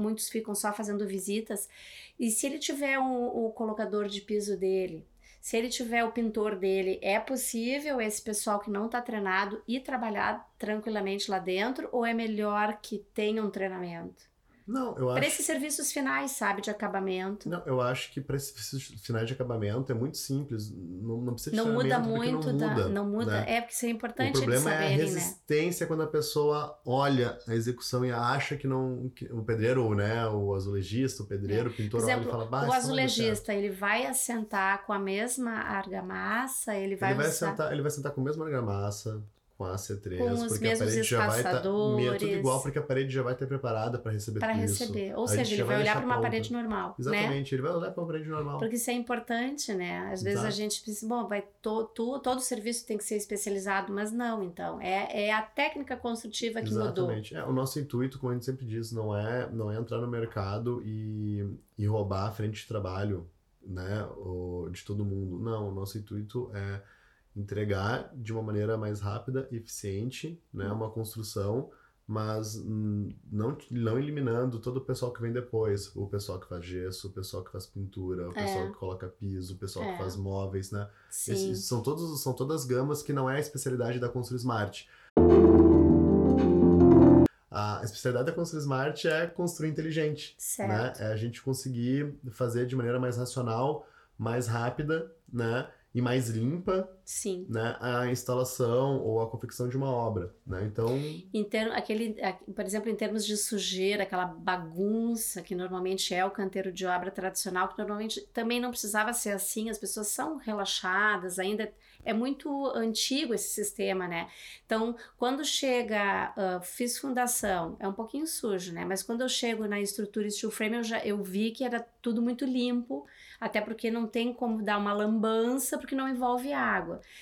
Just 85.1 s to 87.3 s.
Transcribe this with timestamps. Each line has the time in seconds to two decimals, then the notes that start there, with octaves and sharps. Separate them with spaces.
85.17 E2 F4 A4
85.30 E4 G4
85.36 G3
85.44 E4
85.53 E2
85.58 E4
85.72 D3 D4
85.89 E2
86.08 G3
86.25 C4
86.44 F3
86.62 F2
86.80 C3 F4
86.91 E4
86.99 C4 D4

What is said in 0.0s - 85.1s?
muitos ficam só fazendo visitas. E se ele tiver um- o colocador de piso dele, se ele tiver o pintor dele, é possível esse pessoal que não está treinado ir trabalhar tranquilamente lá dentro? Ou é melhor que tenha um treinamento? Não, eu Para acho. esses serviços finais, sabe, de acabamento. Não, eu acho que para esses finais de acabamento é muito simples. Não, não precisa de Não muda muito, não da- muda. não muda. né? É porque isso é O importante eles problema é a saberem, né? resistência quando a pessoa olha a execução e acha que não. que o pedreiro, né? O azulejista, o pedreiro, o pintor Por olha exemplo, e fala, o certo." azulejista, ele vai assentar com a mesma argamassa, ele vai, ele vai usar... sentar, ele vai sentar com a mesma argamassa, com a AC3, Com os porque a mesmos parede já vai estar espaçadores. tudo igual porque a parede já vai estar preparada para receber para tudo isso. receber. Ou A seja, gente ele vai olhar para uma parede normal, né? Exatamente, ele vai olhar para uma parede normal. Porque isso é importante, né? Às vezes a Exato. gente pensa, bom, vai to, tu- todo serviço tem que ser especializado, mas não, então. É, é a técnica construtiva que mudou. Exatamente. É, o nosso intuito, como a gente sempre diz, não é, não é entrar no mercado e, e roubar a frente de trabalho né, o, de todo mundo. Não, o nosso intuito é entregar de uma maneira mais rápida e eficiente né, uma construção, mas não, não eliminando todo o pessoal que vem depois. O pessoal que faz gesso, o pessoal que faz pintura, o pessoal que coloca piso, o pessoal É. que faz móveis, né? Esses são, todos, são todas gamas que não é a especialidade da Construir Smart.